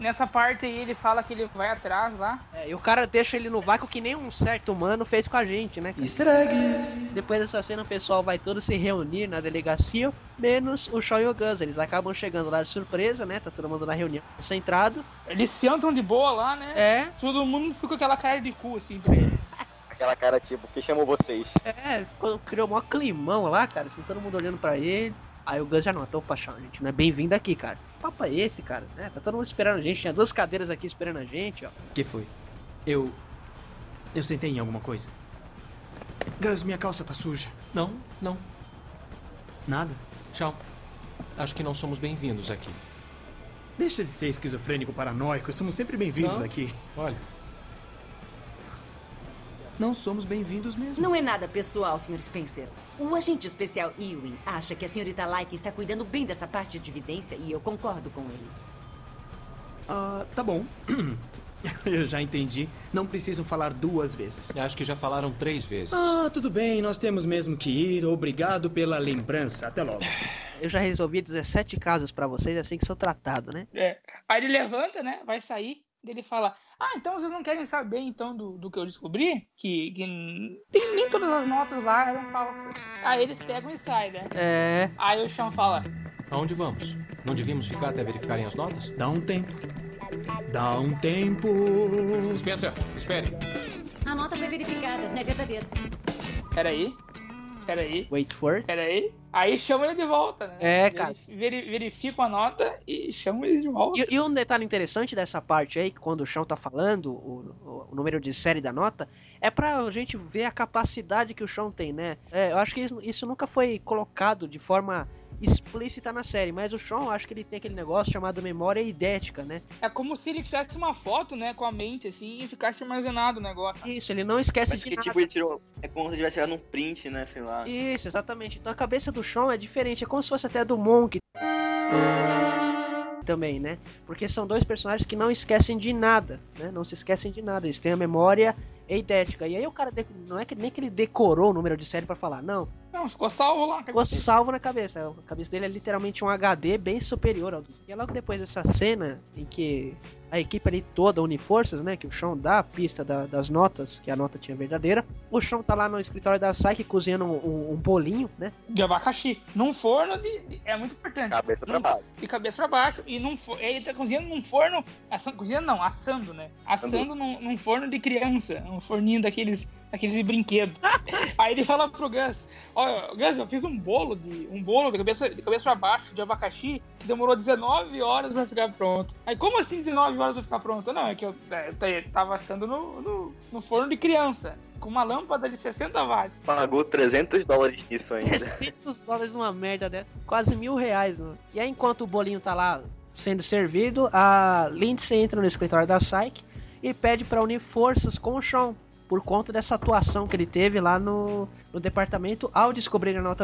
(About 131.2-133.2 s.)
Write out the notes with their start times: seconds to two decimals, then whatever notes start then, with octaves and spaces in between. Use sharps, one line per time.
131.38 D#4 F5 G5
131.87 D#3 C#4 A4
132.24 D4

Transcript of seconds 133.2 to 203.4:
também, né? Porque são dois personagens que não esquecem de nada, né? Não se esquecem de nada, eles têm a memória idética. E aí o cara, não é que nem que ele decorou o número de série pra falar, não. Ficou salvo lá. Ficou salvo na cabeça. A cabeça dele é literalmente um HD bem superior ao do. E é logo depois dessa cena em que a equipe ali toda une forças, né? Que o Sean dá a pista da- das notas, que a nota tinha verdadeira. O Sean tá lá no escritório da Psyche cozinhando um, um- um bolinho, né? De abacaxi. Num forno de. de- é muito importante. Cabeça pra baixo. De cabeça pra baixo. E num ele tá cozinhando num forno. Assando, cozinhando não, assando, né? Assando num, num forno de criança. Um forninho daqueles, daqueles de brinquedo. Aí ele fala pro Gus: Olha, Gus, eu fiz um bolo de. Um bolo de cabeça, de cabeça pra baixo de abacaxi que demorou 19 horas pra ficar pronto. Aí, como assim 19 horas pra ficar pronto? Não, é que eu é, tá- tava assando no, no, no forno de criança. Com uma lâmpada de 60 watts. Pagou 300 dólares nisso ainda. 300 dólares numa merda dessa. Quase mil reais, mano. E aí, enquanto o bolinho tá lá sendo servido, a Lindsay entra no escritório da Psyche e pede pra unir forças com o Sean. Por conta dessa atuação que ele teve lá no, no departamento ao descobrir a nota